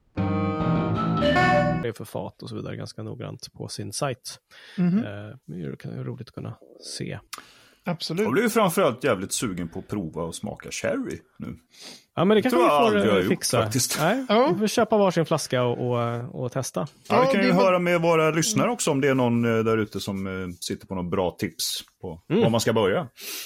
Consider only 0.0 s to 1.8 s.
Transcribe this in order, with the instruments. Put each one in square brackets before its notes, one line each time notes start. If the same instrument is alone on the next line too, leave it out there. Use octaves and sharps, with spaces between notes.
[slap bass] G2 F3 [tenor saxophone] D#3
[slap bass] E1 A#1
A1 G#2
[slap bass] A1 [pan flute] E6
[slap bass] D#2 C3 C4 [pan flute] D5
[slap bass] B1 E2 [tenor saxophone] F#4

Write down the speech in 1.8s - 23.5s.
det är för fat och så vidare ganska noggrant på sin sajt. Mhm. Eh, det är roligt att kunna se. Absolut. Jag ju framförallt jävligt sugen på att prova och smaka sherry nu. Ja, men det kanske vi får jag eh, gjort, fixa. faktiskt. Nej, Ja. Vi får köpa varsin flaska och, och, och testa. Ja, vi kan ju höra med våra lyssnare också om det är någon eh, där ute som eh, sitter på några bra tips på var man ska börja.